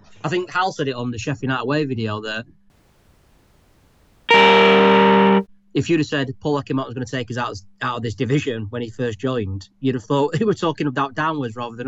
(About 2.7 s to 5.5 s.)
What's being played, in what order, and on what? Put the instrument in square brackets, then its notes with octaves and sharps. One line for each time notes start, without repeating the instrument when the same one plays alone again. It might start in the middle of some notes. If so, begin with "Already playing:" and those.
[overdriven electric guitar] G3 A#4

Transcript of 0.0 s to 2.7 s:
I think Hal said it on the Sheffield United away video that